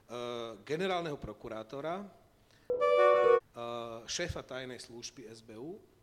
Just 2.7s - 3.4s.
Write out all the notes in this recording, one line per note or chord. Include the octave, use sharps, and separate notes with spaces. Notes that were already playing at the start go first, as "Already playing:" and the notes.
Already playing: B4
D5
F#4
F#4 B4
A#4